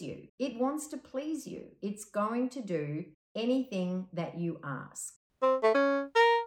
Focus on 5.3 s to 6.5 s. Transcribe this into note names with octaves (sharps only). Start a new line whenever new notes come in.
C4
A3
C#4
A#4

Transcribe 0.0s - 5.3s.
you. It wants to please you. It's going to do anything that you ask.